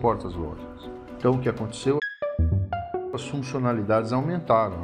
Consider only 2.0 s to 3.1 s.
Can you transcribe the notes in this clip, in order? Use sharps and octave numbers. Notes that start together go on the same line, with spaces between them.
G#6
D5
E2
G2
F5
F#4